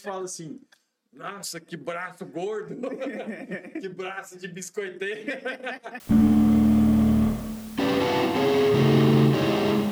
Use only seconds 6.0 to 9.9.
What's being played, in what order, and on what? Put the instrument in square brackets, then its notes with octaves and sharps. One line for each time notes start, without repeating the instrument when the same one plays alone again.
[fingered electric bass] D#1 A3 B3 D4
[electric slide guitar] C#4 G4 B4 D5
C4 E4 F#4 B4 F5 A5
C4 G#4 C#5
C#3 A3 D#4 F#4 G4 A4
G#3 E4 G4 C#5 D#5